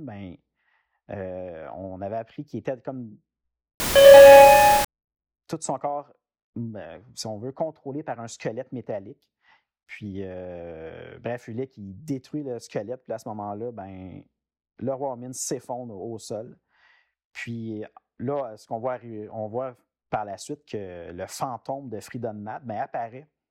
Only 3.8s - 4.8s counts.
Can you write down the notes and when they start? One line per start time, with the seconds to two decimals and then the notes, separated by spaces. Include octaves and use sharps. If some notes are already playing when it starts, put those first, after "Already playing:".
3.96 C#5
4.05 D5
4.14 G#5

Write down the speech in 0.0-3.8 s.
Ben, on avait appris qu'il était comme